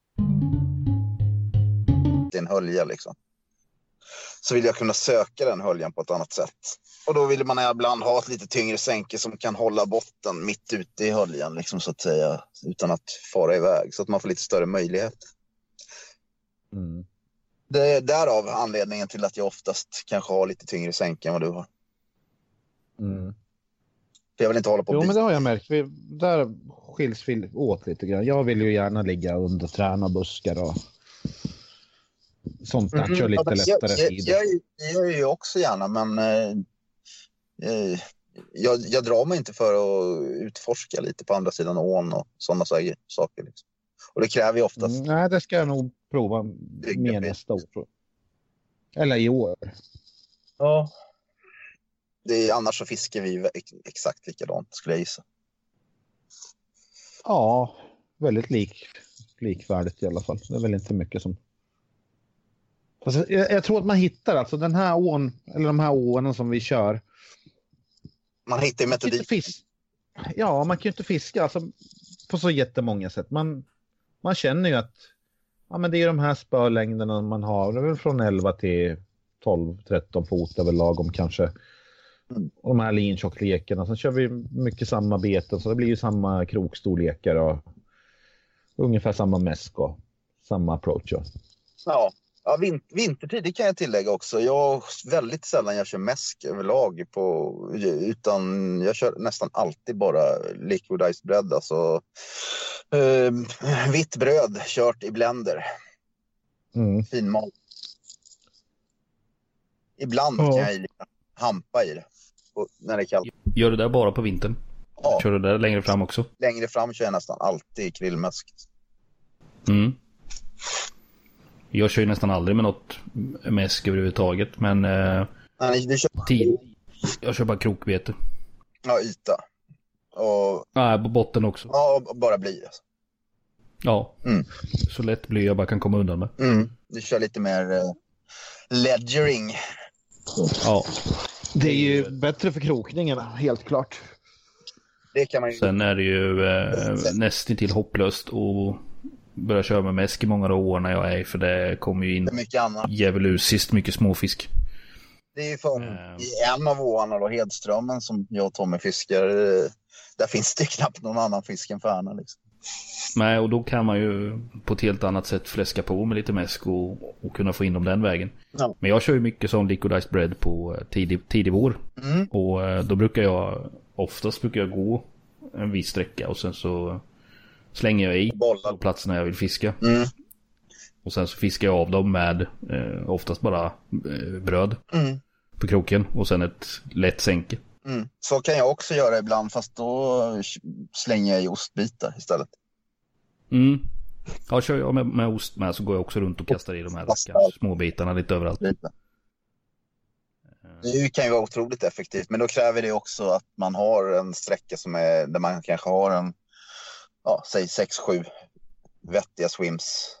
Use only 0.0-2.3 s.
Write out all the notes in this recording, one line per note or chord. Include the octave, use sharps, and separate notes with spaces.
F#2 D3 G#3
G3
C#4
F2 C#3 D4
G#2 C#4
G#2
G#2
F2 C#3 C#4
D4
C#4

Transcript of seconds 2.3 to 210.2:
det är en hölja liksom. Så vill jag kunna söka den höljan på ett annat sätt. Och då vill man ibland ha ett lite tyngre sänke som kan hålla botten mitt ute i höljan liksom så att säga. Utan att fara iväg. Så att man får lite större möjlighet. Mm. Det är därav anledningen till att jag oftast kanske har lite tyngre sänke än vad du har. Mm. För jag vill inte hålla på Jo, men det har jag märkt. Vi, där skiljs vi åt lite grann. Jag vill ju gärna ligga under träna buskar och sånt där. Kör Mm, lite ja, lättare jag, feeder. jag, jag, jag är ju också gärna, men eh, eh, jag, jag drar mig inte för att utforska lite på andra sidan ån och sådana saker. Liksom. Och det kräver ju oftast Mm, nej, det ska jag nog prova mer nästa år. Tror jag. Eller i år. Ja. Det är, annars så fiskar vi ex- exakt likadant skulle jag gissa. Ja, väldigt lik, likvärdigt i alla fall. Det är väl inte mycket som... Alltså, jag, jag tror att man hittar alltså den här ån, eller de här åarna som vi kör. Man hittar ju metodik. fiska. Ja, man kan ju inte fiska alltså, på så jättemånga sätt. Man, man känner ju att ja, men det är de här spölängderna man har. Det är väl från 11 till 12-13 fot är väl lagom kanske. Och de här lintjocklekarna. Sen kör vi mycket samma beten så det blir ju samma krokstorlekar och ungefär samma mäsk och samma approach. Ja. Ja, vin vintertid det kan jag tillägga också. Jag väldigt sällan jag kör mäsk överlag på, utan jag kör nästan alltid bara liquidized bread, alltså eh, vitt bröd kört i blender. Mm. Finmalt. Ibland Ja. kan jag lite hampa i det när det är kallt. Gör du det bara på vintern? Ja, Kör du det längre fram också? längre fram kör jag nästan alltid krillmäsk. Mm. Jag kör ju nästan aldrig med något mäsk överhuvudtaget, men eh, Nej, du kör tid. Jag kör bara krokbete. ja, yta. Och Nej, på botten också. ja, och bara bly. Alltså. Ja. Mm. Så lätt blir jag bara kan komma undan med. Mm. Du kör lite mer eh, ledgering. Ja. Det är ju bättre för krokningarna, helt klart. Det kan man ju... Sen är det ju eh, nästintill hopplöst att börja köra med mäsk i många av åren jag är för det kommer ju in mycket annat. djävulusiskt mycket småfisk. Det är ju för, Mm. i en av åarna då, Hedströmmen, som jag och Tommy fiskar, eh, där finns det knappt någon annan fisk än Färna. Liksom. Nej, och då kan man ju på ett helt annat sätt fläska på med lite mäsk och, och kunna få in dem den vägen. Ja. Men jag kör ju mycket sån liquidized bread på eh, tidig, tidig vår. Mm. Och eh, då brukar jag, oftast brukar jag gå en viss sträcka och sen så slänger jag i Bollar. på platserna jag vill fiska. Mm. Och sen så fiskar jag av dem med eh, oftast bara eh, bröd Mm. på kroken och sen ett lätt sänke. Mm. Så kan jag också göra ibland, fast då slänger jag i ostbitar istället. Mm. Ja, kör jag med, med ost med så går jag också runt och kastar i de här rackars små bitarna lite överallt. Det kan ju vara otroligt effektivt, men då kräver det också att man har en sträcka som är, där man kanske har en, ja, säg 6-7 vettiga swims.